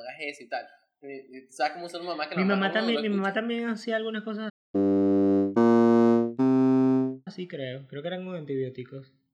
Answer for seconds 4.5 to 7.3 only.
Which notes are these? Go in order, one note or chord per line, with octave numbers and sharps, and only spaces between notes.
G2
A#2
C3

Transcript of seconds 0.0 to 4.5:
hagas eso y tal. ¿Tú sabes cómo son las mamás que Mi mamá también, mi mamá también hacía algunas cosas